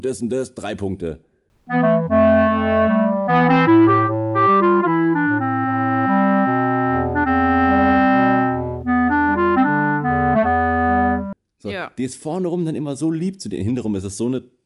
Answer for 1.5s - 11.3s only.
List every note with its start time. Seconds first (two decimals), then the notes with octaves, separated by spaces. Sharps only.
1.69 E3 B3
1.82 A3
2.08 F2 A3
2.48 F2
2.88 G3
3.28 E3 B3
3.47 C4
3.67 A2 E4
3.88 G4
4.08 A2
4.34 G4
4.47 G3
4.61 F4
4.81 F4
4.86 E3 E4
5.14 D4
5.27 A2
5.40 C4
5.66 A2
6.06 G3
6.46 B2
6.85 E2
7.14 D4
7.25 E2 C4
7.64 G3
8.05 B2
8.44 E2
8.84 E2 B3
9.10 D4
9.24 G3
9.37 F4
9.57 C4
9.63 D3 D4
10.03 E2 B3
10.35 A3
10.43 E2 B3
10.83 G3